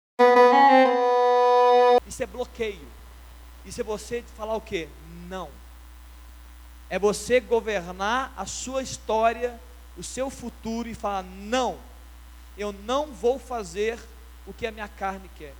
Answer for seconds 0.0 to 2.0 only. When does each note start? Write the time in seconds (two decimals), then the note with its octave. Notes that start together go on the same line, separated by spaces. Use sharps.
0.19 B3
0.36 B3
0.52 C#4
0.69 C4
0.85 B3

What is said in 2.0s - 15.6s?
Isso é bloqueio. Isso é você falar o quê? Não. É você governar a sua história, o seu futuro e falar: não, eu não vou fazer o que a minha carne quer.